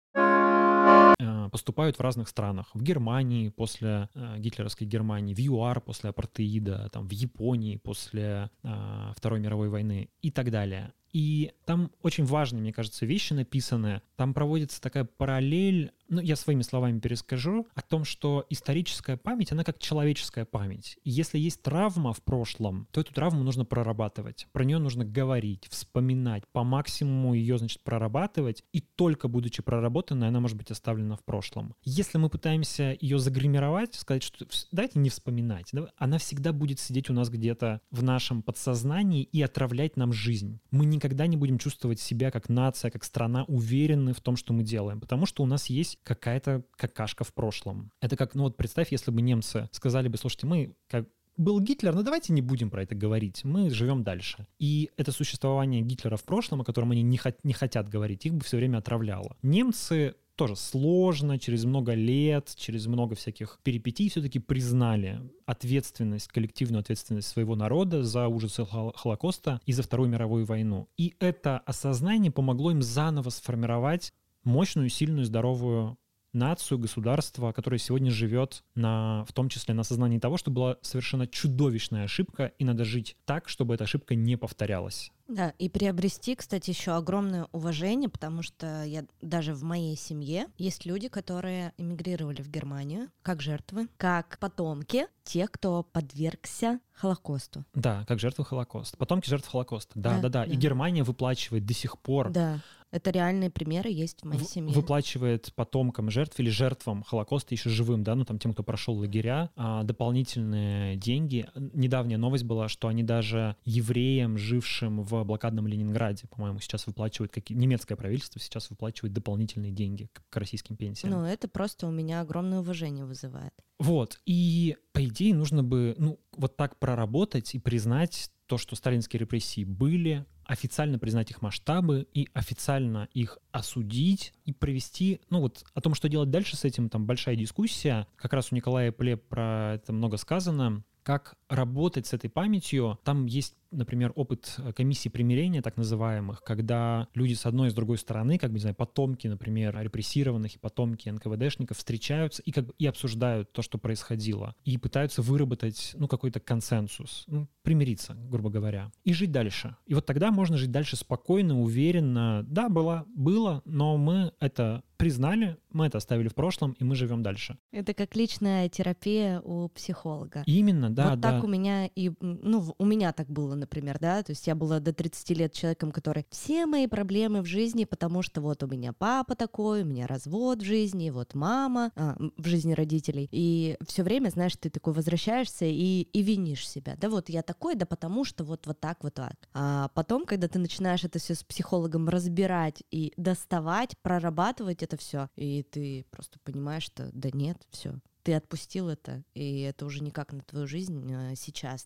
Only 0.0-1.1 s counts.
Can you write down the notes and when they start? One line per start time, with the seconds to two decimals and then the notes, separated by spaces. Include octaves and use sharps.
0.15 G#3 C#4 F4 C#5
0.86 D5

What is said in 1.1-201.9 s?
э, поступают в разных странах. В Германии после э, гитлеровской Германии, в ЮАР после апартеида, там, в Японии после Второй мировой войны и так далее. И там очень важные, мне кажется, вещи написаны. Там проводится такая параллель ну, я своими словами перескажу, о том, что историческая память, она как человеческая память. И если есть травма в прошлом, то эту травму нужно прорабатывать. Про нее нужно говорить, вспоминать, по максимуму ее, значит, прорабатывать, и только будучи проработанной, она может быть оставлена в прошлом. Если мы пытаемся ее загримировать, сказать, что давайте не вспоминать, да, она всегда будет сидеть у нас где-то в нашем подсознании и отравлять нам жизнь. Мы никогда не будем чувствовать себя как нация, как страна уверены в том, что мы делаем, потому что у нас есть есть какая-то какашка в прошлом. Это как, ну вот представь, если бы немцы сказали бы, слушайте, мы как был Гитлер, но давайте не будем про это говорить, мы живем дальше. И это существование Гитлера в прошлом, о котором они не, хот- не хотят говорить, их бы все время отравляло. Немцы тоже сложно, через много лет, через много всяких перипетий все-таки признали ответственность, коллективную ответственность своего народа за ужасы Холокоста и за Вторую мировую войну. И это осознание помогло им заново сформировать мощную, сильную, здоровую нацию, государство, которое сегодня живет на, в том числе на сознании того, что была совершенно чудовищная ошибка, и надо жить так, чтобы эта ошибка не повторялась. Да, и приобрести, кстати, еще огромное уважение, потому что я даже в моей семье есть люди, которые эмигрировали в Германию как жертвы, как потомки тех, кто подвергся Холокосту. Да, как жертвы Холокоста. Потомки жертв Холокоста. Да, да, да, да. И Германия выплачивает до сих пор. Да. Это реальные примеры есть в моей в, семье. Выплачивает потомкам жертв или жертвам Холокоста еще живым, да, ну там тем, кто прошел лагеря, а, дополнительные деньги. Недавняя новость была, что они даже евреям, жившим в в блокадном Ленинграде, по-моему, сейчас выплачивают, как немецкое правительство сейчас выплачивает дополнительные деньги к, к российским пенсиям. Ну, это просто у меня огромное уважение вызывает. Вот, и по идее нужно бы, ну, вот так проработать и признать то, что сталинские репрессии были, официально признать их масштабы и официально их осудить и провести, ну вот о том, что делать дальше с этим, там большая дискуссия. Как раз у Николая Пле про это много сказано как работать с этой памятью. Там есть например, опыт э, комиссии примирения, так называемых, когда люди с одной и с другой стороны, как бы, не знаю, потомки, например, репрессированных и потомки НКВДшников встречаются и как бы и обсуждают то, что происходило, и пытаются выработать, ну, какой-то консенсус, ну, примириться, грубо говоря, и жить дальше. И вот тогда можно жить дальше спокойно, уверенно. Да, было, было, но мы это признали, мы это оставили в прошлом, и мы живем дальше. Это как личная терапия у психолога. Именно, да, вот да. так у меня и, ну, у меня так было, например, да, то есть я была до 30 лет человеком, который все мои проблемы в жизни, потому что вот у меня папа такой, у меня развод в жизни, вот мама, а, в жизни родителей, и все время, знаешь, ты такой возвращаешься и, и винишь себя, да, вот я такой, да потому что вот, вот так, вот так. А потом, когда ты начинаешь это все с психологом разбирать и доставать, прорабатывать это все, и ты просто понимаешь, что да нет, все, ты отпустил это, и это уже никак на твою жизнь э, сейчас,